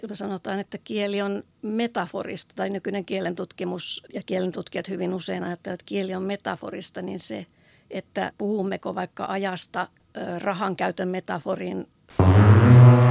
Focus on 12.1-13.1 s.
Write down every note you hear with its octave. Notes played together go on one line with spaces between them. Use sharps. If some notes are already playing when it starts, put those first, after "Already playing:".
F#2
G#2
A#2
B2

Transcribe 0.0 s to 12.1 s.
sanotaan, että kieli on metaforista, tai nykyinen kielen tutkimus ja kielen tutkijat hyvin usein ajattelevat, että kieli on metaforista, niin se, että puhummeko vaikka ajasta rahan käytön metaforin